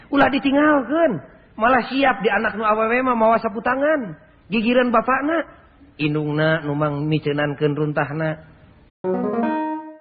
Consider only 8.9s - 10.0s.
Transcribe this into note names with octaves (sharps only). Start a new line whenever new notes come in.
F#3
B3
G#3
A#3
D#4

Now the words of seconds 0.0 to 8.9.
Ulah ditinggalkeun. Malah siap di anak nu awewe mah mawa saputangan. Gigireun gigiran bapakna. Indungna numang miceunankeun runtahna.